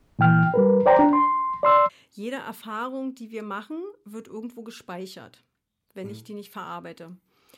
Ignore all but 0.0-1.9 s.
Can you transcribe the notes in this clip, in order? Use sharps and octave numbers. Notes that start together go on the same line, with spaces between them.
A#2 E3 G5 F6
G3 A#4 B4
C5 D5 G5 A#5
D4
C6
D5 C6 E6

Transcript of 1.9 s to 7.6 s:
jede Erfahrung, die wir machen, wird irgendwo gespeichert, wenn mhm. ich die nicht verarbeite.